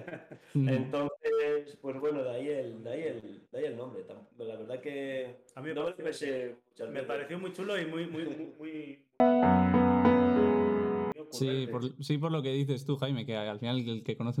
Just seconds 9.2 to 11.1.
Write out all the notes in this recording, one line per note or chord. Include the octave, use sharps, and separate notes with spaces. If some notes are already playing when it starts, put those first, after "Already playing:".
Already playing: B3 E5 F#5
F#2
B3
B3
G#3